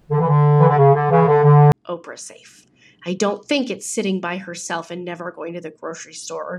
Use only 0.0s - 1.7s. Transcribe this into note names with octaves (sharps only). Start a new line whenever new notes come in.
D3
E3
D3
E3
D3
C#3
D3
C#3 E3
D3
D3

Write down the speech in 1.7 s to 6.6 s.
Oprah safe. I don't think it's sitting by herself and never going to the grocery store or